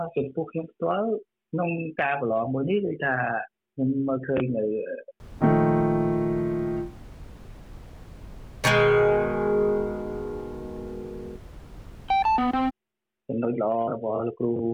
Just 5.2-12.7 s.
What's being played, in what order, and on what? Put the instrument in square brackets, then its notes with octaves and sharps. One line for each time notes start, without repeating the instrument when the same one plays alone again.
[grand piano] A#2 D#3 F3 A3
[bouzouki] B2 D#3 F3 G#3
[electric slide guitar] G5
A5
B3
C4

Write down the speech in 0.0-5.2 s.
ចំពោះខ្ញុំផ្ទាល់ក្នុងការប្រឡងមួយនេះគឺថាខ្ញុំមើលឃើញនៅ